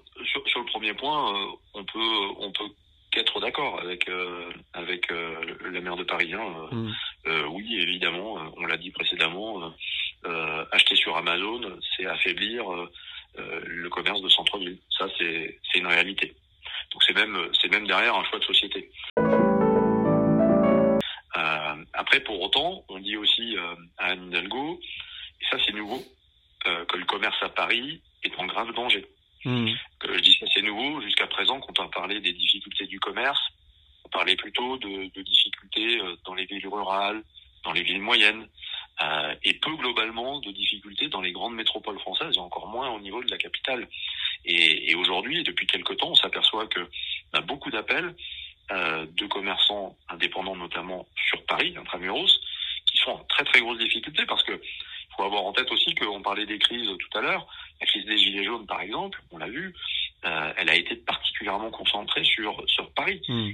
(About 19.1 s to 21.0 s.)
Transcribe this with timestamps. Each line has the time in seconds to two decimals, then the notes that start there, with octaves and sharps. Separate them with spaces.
19.17 A1 B4
19.25 C#5
19.33 B4
19.39 G3
19.61 A1 A4
19.76 B4
19.83 A2
20.05 A1 D5
20.27 A1
20.39 E5
20.49 G3 D5
20.63 C#5
20.71 G3
20.78 C#5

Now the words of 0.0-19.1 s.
Sur, sur le premier point, euh, on peut, on peut qu'être d'accord avec euh, avec euh, la maire de Paris. Hein. Mmh. oui, évidemment, on l'a dit précédemment, acheter sur Amazon, c'est affaiblir le commerce de centre-ville. Ça, c'est une réalité. Donc c'est même c'est même derrière un choix de société.